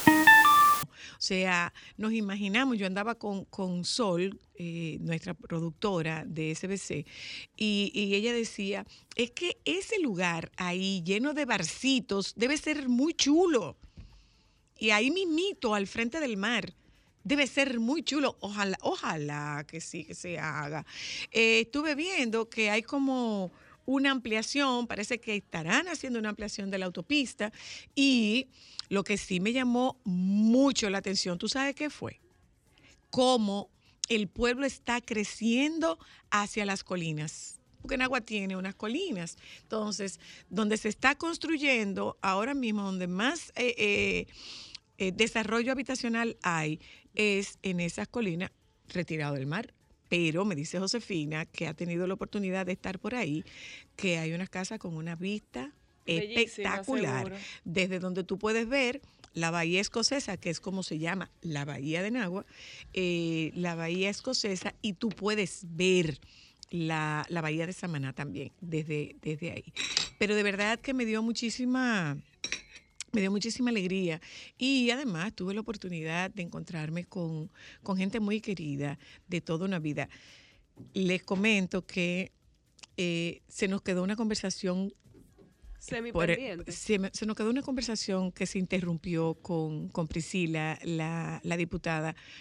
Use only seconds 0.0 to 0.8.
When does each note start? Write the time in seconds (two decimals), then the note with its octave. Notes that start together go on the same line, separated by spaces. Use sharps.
0.07 D#4
0.27 A5
0.45 D6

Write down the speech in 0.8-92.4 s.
O sea, nos imaginamos, yo andaba con, con Sol, eh, nuestra productora de SBC, y, y ella decía, es que ese lugar ahí lleno de barcitos debe ser muy chulo. Y ahí mismito, al frente del mar. Debe ser muy chulo. Ojalá, ojalá que sí, que se haga. Eh, estuve viendo que hay como una ampliación, parece que estarán haciendo una ampliación de la autopista. Y lo que sí me llamó mucho la atención, ¿tú sabes qué fue? Cómo el pueblo está creciendo hacia las colinas. Porque Nagua tiene unas colinas. Entonces, donde se está construyendo ahora mismo, donde más eh, eh, eh, desarrollo habitacional hay, es en esas colinas retirado del mar. Pero me dice Josefina, que ha tenido la oportunidad de estar por ahí, que hay unas casas con una vista Bellísima, espectacular, seguro. desde donde tú puedes ver la bahía escocesa, que es como se llama la bahía de Nagua, eh, la bahía escocesa, y tú puedes ver la, la bahía de Samaná también desde, desde ahí. Pero de verdad que me dio muchísima, me dio muchísima alegría y además tuve la oportunidad de encontrarme con, con gente muy querida de toda una vida. Les comento que eh, se nos quedó una conversación Semi por- se, se nos quedó una conversación que se interrumpió con, con Priscila, la, la diputada.